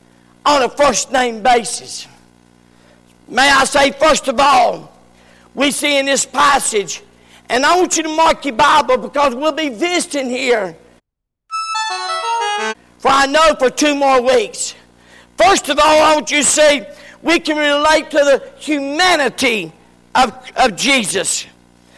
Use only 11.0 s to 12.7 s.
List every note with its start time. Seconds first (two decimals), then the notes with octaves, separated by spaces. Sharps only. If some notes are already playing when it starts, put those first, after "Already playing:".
11.52 E6
11.75 A5
11.90 F#4
12.08 E5
12.23 A#4
12.40 G#4
12.58 A3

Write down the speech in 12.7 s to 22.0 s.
for I know for two more weeks. First of all, I want you to see we can relate to the humanity of, of Jesus.